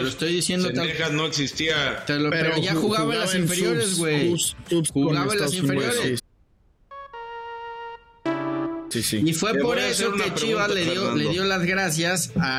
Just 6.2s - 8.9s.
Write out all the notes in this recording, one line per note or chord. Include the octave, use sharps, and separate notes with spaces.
C#5
A#4
C#3 D4 E4 G4